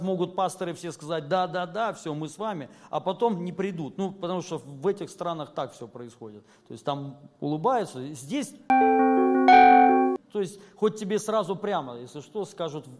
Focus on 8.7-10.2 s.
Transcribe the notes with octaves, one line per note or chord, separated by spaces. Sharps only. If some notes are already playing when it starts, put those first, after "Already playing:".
Already playing: C4 G5
A4
C4
F#4
C4
F#5
A4 G5
C4
F#4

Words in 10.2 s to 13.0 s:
то есть, хоть тебе сразу прямо, если что, скажут,